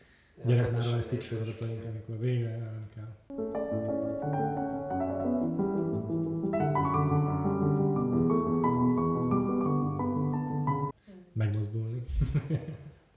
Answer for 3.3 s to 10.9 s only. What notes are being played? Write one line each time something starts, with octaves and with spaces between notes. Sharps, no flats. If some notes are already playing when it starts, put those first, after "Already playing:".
Already playing: C#4
A3
A3 D5
A2
C#4 D5
C#4
D3 F#5
G5
A3
F#5
C#4 F#5
C#4
F#2 F#5
E5
C#4 D5
B3 E5
E3
G3
E3
A2
E3
E3
G3
E5
D3 F#5
F#2 B5
C#6
D3 D6
D3
F#2
G3
D3
G3
B2 D6
E2
A3 C#6
E2
B2 B5
E2
E2 C#6
B2
G3 D6
B3
D6
D3 C#6
G2
B3 B5
D3
B3 A5
D3
C#3 B5